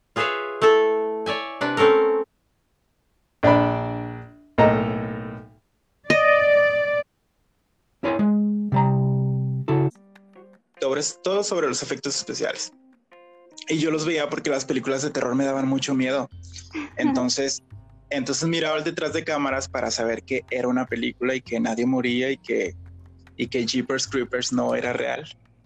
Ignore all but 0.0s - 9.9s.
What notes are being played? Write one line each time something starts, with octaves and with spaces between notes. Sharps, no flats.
F4 G#4 B4 C#5 E5 F5
A3 E4 A4 E5
C#5 D5 E5 G#5
C3 D4 B4
A3 C4 C#4 A4 A#4
A#1 D4 D5 B5
B1 A2 A#3 A4 D#5 A#5
D5 D#5
C4 E4 A#4 C#5 G#5 C6
G#3
C3 G3 A#5
C#3 E4 F#4 A4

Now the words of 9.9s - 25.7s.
todo, todo sobre los efectos especiales. Y yo los veía porque las películas de terror me daban mucho miedo. Entonces, entonces miraba el detrás de cámaras para saber que era una película y que nadie moría y que, y que Jeepers Creepers no era real.